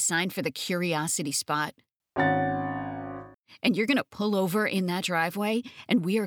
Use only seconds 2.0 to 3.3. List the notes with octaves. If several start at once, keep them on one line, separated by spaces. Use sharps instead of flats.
G#1 C#4 F#5 A6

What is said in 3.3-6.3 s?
And you're going to pull over in that driveway, and we are